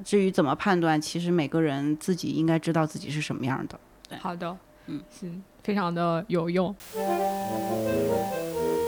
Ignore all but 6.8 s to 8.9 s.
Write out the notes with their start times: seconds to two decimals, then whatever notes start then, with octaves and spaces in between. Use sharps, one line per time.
6.95 G3 A4
7.08 F4
7.17 G3 G4
7.40 A2
7.51 E4
7.63 A2
7.68 F4
7.85 E2 C5
8.08 G3 A#4
8.31 E3 C5
8.54 E2 A#4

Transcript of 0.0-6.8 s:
至于怎么判断，其实每个人自己应该知道自己是什么样的。对，好的，嗯，行，非常的有用。